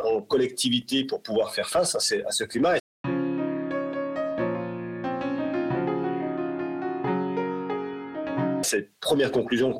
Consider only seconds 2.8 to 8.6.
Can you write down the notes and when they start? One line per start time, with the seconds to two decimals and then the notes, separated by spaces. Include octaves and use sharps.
3.04 C#3 F3 C#4
3.38 D#4
3.71 C#5
3.93 C#5
4.16 D#5
4.38 A#2 F3 C#5
4.55 F4
5.04 C4
5.21 C#4
5.38 D#4
5.54 F4
5.70 C#3 F3 F#4
5.87 G#4
6.04 F#4
6.20 D#4
6.38 F4
6.59 F4
6.82 F#4
7.04 C#3 F#3 G#4
7.37 A#4
7.70 G#4
8.15 D#4
8.27 C#4
8.37 C#3 F#3 D#4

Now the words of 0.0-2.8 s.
en collectivité pour pouvoir faire face à, à ce climat. Et